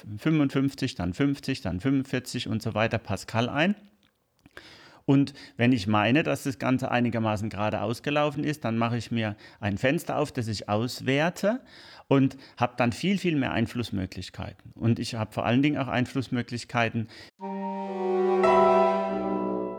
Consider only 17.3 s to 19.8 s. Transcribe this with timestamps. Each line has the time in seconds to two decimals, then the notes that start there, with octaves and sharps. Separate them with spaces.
17.42 G3 A#5
17.88 F#4 B4
18.43 E5 B5
19.09 B1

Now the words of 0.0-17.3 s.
55, dann 50, dann 45 und so weiter Pascal ein Und wenn ich meine, dass das Ganze einigermaßen gerade ausgelaufen ist, dann mache ich mir ein Fenster auf, das ich auswerte und habe dann viel, viel mehr Einflussmöglichkeiten. Und ich habe vor allen Dingen auch Einflussmöglichkeiten,